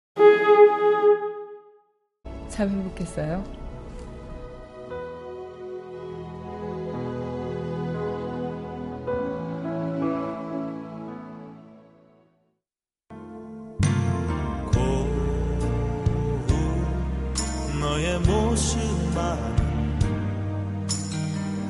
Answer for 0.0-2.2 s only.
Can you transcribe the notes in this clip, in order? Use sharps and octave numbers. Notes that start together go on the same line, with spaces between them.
G#4
G#4